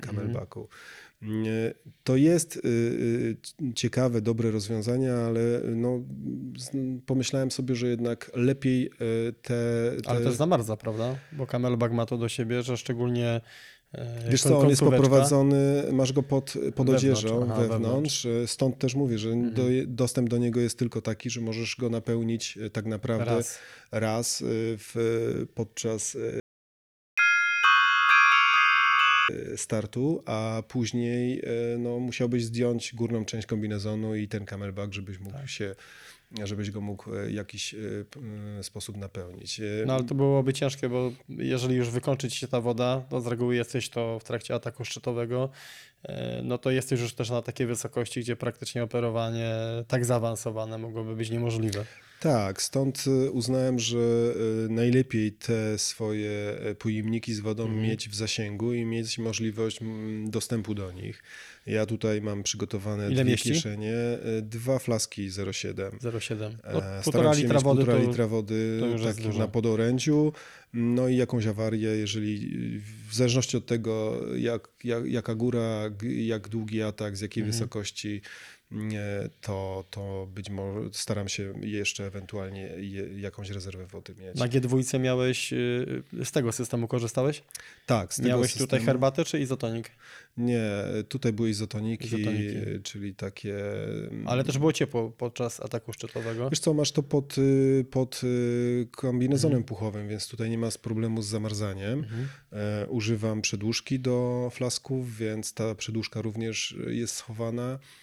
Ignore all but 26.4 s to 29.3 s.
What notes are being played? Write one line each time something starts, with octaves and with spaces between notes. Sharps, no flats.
F6 G#6 C7 D#7
C#6 D#6 E6 F#6 G6 F#7
D6 G6 G#6 D7 D#7
E6 C#7 F7
D#6 G#6 C7
F#6 E7 F#7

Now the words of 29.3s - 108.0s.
e, startu, a później e, no, musiałbyś zdjąć górną część kombinezonu i ten camelback, żebyś mógł Tak. się, żebyś go mógł w jakiś e, e, sposób napełnić. E, No ale to byłoby ciężkie, bo jeżeli już wykończy ci się ta woda, to z reguły jesteś to w trakcie ataku szczytowego, e, no to jesteś już też na takiej wysokości, gdzie praktycznie operowanie tak zaawansowane mogłoby być niemożliwe. Tak, stąd y, uznałem, że y, najlepiej te swoje y, pojemniki z wodą Mhm. mieć w zasięgu i mieć możliwość mm, dostępu do nich. Ja tutaj mam przygotowane Ile dwie mieści? kieszenie, dwa flaski 0,7. 0,7. E, No, półtora litra wody półtora to, litra wody tak na podorędziu, no i jakąś awarię, jeżeli w zależności od tego, jak, jak, jaka góra, jak długi atak, z jakiej Mhm. wysokości, to, to być może staram się jeszcze ewentualnie je, jakąś rezerwę wody mieć. na G2 miałeś, y, z tego systemu korzystałeś? tak, z tego Miałeś tutaj systemu- herbatę czy izotonik? Nie, tutaj były izotoniki, Izotoniki. czyli takie... mm, Ale też było ciepło podczas ataku szczytowego. Wiesz co, masz to pod, y, pod y, kombinezonem Mhm. puchowym, więc tutaj nie ma problemu z zamarzaniem. E, używam przedłużki do flasków, więc ta przedłużka również jest schowana,